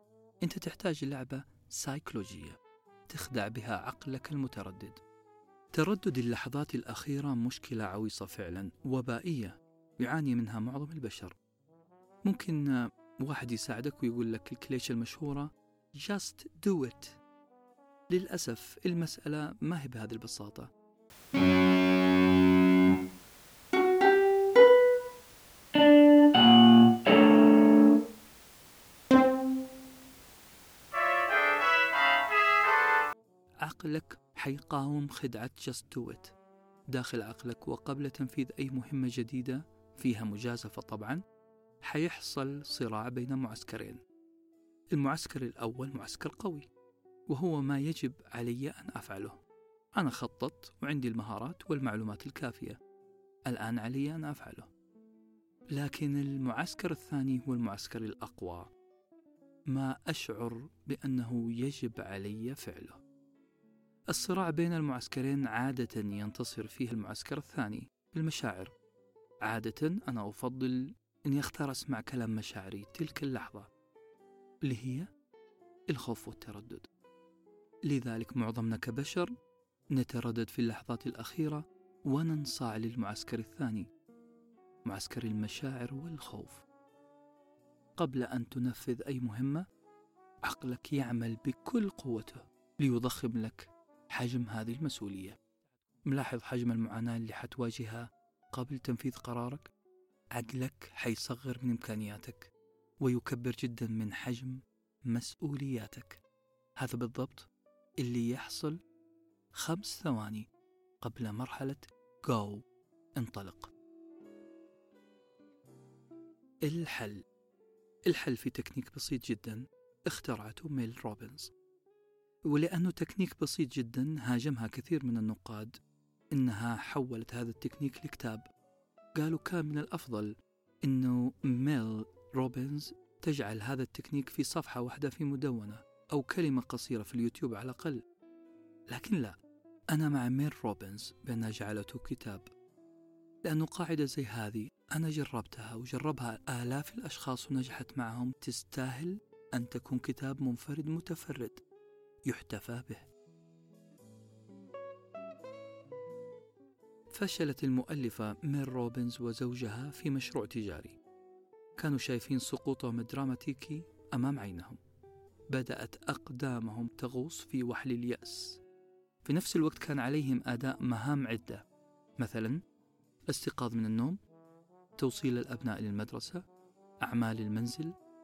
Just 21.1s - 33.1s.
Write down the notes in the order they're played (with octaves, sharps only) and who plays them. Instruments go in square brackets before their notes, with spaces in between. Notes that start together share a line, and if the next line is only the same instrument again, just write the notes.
[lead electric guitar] F#3 C#4
[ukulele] F#4
G4
B4
[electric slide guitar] D4
A#2 F#5
A3 D4 A4 A#4 C#5 E5
[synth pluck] C4
[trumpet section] E4 F4 C#5 D5 E5
C4 D4 G#4 A4 E5 G5
E4 B4 C#5 E5
A3 C#4 D#4 E5 F5 B5
G#4 E5
D4 F#4 G#4 A4 B4 C5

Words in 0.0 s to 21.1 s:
أنت تحتاج لعبة سايكولوجية تخدع بها عقلك المتردد. تردد اللحظات الأخيرة مشكلة عويصة فعلا وبائية يعاني منها معظم البشر. ممكن واحد يساعدك ويقول لك الكليشة المشهورة just do it. للأسف المسألة ما هي بهذه البساطة.